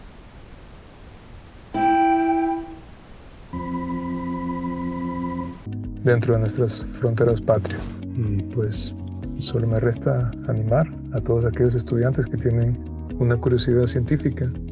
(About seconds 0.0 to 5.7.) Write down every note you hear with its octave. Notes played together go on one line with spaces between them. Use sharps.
E4 G5
E2 F3 C4 B5